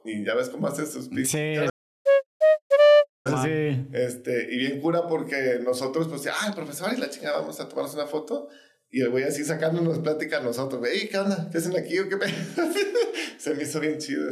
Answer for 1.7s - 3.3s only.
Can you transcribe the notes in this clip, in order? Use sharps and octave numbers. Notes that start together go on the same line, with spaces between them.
C#5
D#5
C#5
D5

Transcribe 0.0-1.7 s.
Y ya ves cómo hace sus pics. Sí,